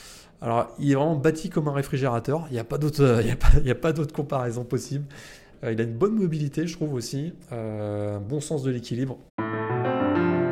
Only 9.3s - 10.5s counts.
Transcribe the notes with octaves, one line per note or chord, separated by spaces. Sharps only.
A2
A3
B2
C4
G2
F3
C3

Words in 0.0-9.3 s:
Alors, il est vraiment bâti comme un réfrigérateur. Il n'y a pas d'autre, euh, il a pas, d'autre comparaison possible. Euh, il a une bonne mobilité, je trouve aussi, euh, un bon sens de l'équilibre,